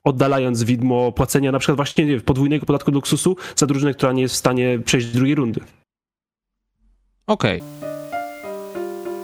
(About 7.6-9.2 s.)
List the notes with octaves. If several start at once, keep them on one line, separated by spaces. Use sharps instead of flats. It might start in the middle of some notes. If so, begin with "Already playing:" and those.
Already playing: D3
D4 D#5
D4 F5
G3 D#5
G3 F4
G3 F4